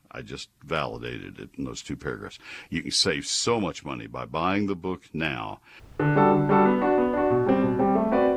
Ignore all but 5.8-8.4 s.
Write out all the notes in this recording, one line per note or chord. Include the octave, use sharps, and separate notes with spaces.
D3
G3 D4 F#4 A4
D3
G3 D4 F#4 A4
B3
D4 F#4
B3
D4 F#4
B2
G3 C4
B2
G3 C4
A3
C4 F#4 B4 D5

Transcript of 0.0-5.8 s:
I just validated it in those two paragraphs. You can save so much money by buying the book now